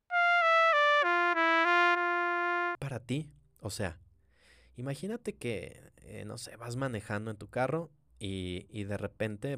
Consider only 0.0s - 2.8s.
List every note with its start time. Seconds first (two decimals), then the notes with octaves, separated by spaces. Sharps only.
0.12 F5
0.42 E5
0.73 D5
1.03 F4
1.34 E4
1.65 F4
1.96 F4